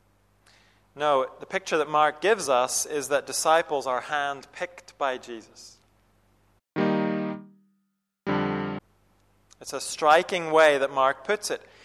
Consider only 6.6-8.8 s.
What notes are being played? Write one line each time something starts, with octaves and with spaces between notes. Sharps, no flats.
D#3 G3 A#3 D#4
F2 D3 G3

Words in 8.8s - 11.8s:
It's a striking way that Mark puts it.